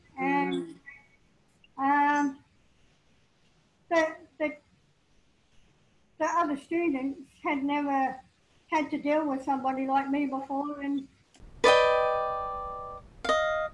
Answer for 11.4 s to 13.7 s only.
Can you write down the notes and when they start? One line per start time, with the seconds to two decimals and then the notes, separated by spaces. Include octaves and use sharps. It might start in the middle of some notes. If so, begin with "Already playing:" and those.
11.64 B4 D5 D#5 G5
13.24 D#5 F5